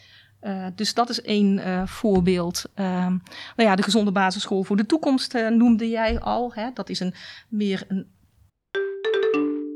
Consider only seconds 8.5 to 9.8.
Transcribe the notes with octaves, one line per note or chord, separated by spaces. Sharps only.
G4
A4
G4
A4
D4